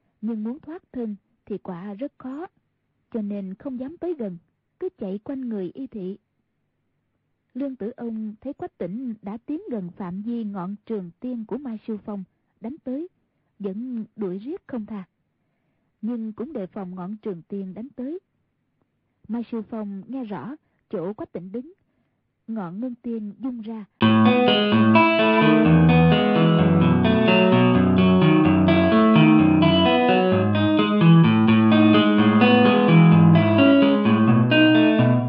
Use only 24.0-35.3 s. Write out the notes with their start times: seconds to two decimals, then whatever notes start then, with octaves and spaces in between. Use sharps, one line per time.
24.02 A2
24.26 B3
24.48 G#3
24.72 A2
24.95 E4
25.19 A3
25.41 D#3
25.65 E2
25.89 B3
26.12 G#3
26.36 E3
26.59 F#2
26.81 B2
27.05 A3
27.28 F#3
27.52 B2
27.75 F#2
27.98 F#3
28.22 D#3
28.45 F#2
28.68 E4
28.92 A3
29.15 D#3
29.39 F#2
29.62 E4
29.85 B3
30.09 F#3
30.32 G#2
30.55 D#4
30.79 G#3
31.01 E3
31.24 A2
31.48 A2
31.72 D#4
31.94 G#3
32.18 A2
32.41 B3
32.65 G#3
32.88 E3
33.12 G#2
33.35 E4
33.58 C#4
33.82 G#3
34.05 A2
34.28 B2
34.51 D#4
34.75 A3
34.99 B2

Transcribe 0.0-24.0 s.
nhưng muốn thoát thân thì quả rất khó, cho nên không dám tới gần, cứ chạy quanh người y thị. Lương tử ông thấy quách tỉnh đã tiến gần phạm vi ngọn trường tiên của Mai siêu Phong, đánh tới, vẫn đuổi riết không tha. Nhưng cũng đề phòng ngọn trường tiên đánh tới. Mai siêu Phong nghe rõ chỗ quách tỉnh đứng, ngọn ngân tiên dung ra